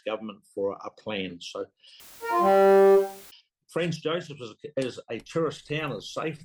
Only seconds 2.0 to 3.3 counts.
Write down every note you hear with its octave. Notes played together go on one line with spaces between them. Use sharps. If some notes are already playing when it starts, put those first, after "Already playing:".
A#4
F4
G3